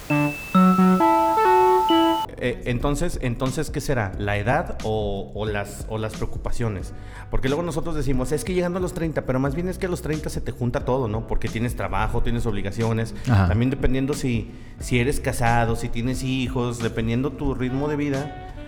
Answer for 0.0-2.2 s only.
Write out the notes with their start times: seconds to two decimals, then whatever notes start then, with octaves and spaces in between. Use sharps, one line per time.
0.10 D3 E7
0.55 F#3 E6
0.78 F#3
1.00 E4 A5
1.37 A4
1.45 F#4 A5
1.89 E4 F#7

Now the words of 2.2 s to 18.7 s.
eh, entonces, entonces, ¿qué será? ¿La edad o, o las, o las preocupaciones? Porque luego nosotros decimos, es que llegando a los 30, pero más bien es que a los 30 se te junta todo, ¿no? Porque tienes trabajo, tienes obligaciones, Ajá. también dependiendo si, si eres casado, si tienes hijos, dependiendo tu ritmo de vida,